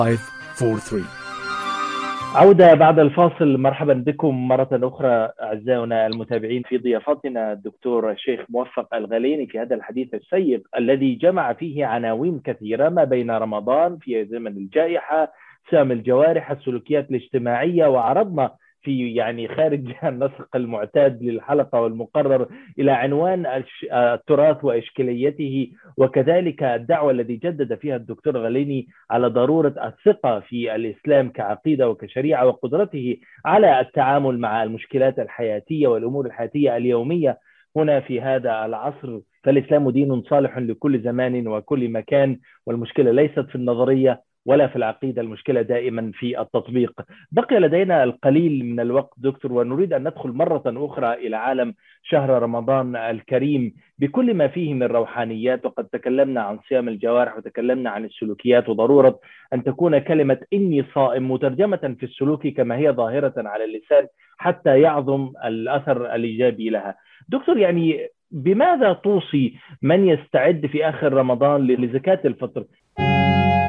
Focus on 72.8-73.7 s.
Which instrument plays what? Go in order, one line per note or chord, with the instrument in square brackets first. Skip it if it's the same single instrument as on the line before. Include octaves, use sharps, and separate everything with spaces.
[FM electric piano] F#2 C#3 G3 [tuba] F#3 [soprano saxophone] G#4 [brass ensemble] F5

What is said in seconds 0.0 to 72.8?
عودة بعد الفاصل مرحبا بكم مرة أخرى أعزائنا المتابعين في ضيافتنا الدكتور الشيخ موفق الغليني في هذا الحديث السيق الذي جمع فيه عناوين كثيرة ما بين رمضان في زمن الجائحة سام الجوارح السلوكيات الاجتماعية وعرضنا في يعني خارج النسق المعتاد للحلقة والمقرر إلى عنوان التراث وإشكاليته وكذلك الدعوة الذي جدد فيها الدكتور غليني على ضرورة الثقة في الإسلام كعقيدة وكشريعة وقدرته على التعامل مع المشكلات الحياتية والأمور الحياتية اليومية. هنا في هذا العصر فالإسلام دين صالح لكل زمان وكل مكان والمشكلة ليست في النظرية ولا في العقيدة المشكلة دائما في التطبيق. بقي لدينا القليل من الوقت دكتور ونريد أن ندخل مرة أخرى إلى عالم شهر رمضان الكريم. بكل ما فيه من روحانيات وقد تكلمنا عن صيام الجوارح وتكلمنا عن السلوكيات وضرورة أن تكون كلمة إني صائم مترجمة في السلوك كما هي ظاهرة على اللسان حتى يعظم الأثر الإيجابي لها. دكتور يعني بماذا توصي من يستعد في آخر رمضان لزكاة الفطر؟